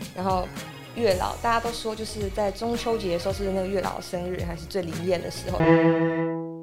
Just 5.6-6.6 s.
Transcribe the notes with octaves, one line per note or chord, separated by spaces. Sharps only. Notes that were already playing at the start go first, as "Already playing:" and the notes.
Already playing: E3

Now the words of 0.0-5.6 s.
然后。月老，大家都说就是在中秋节的时候是那个月老生日，还是最灵验的时候。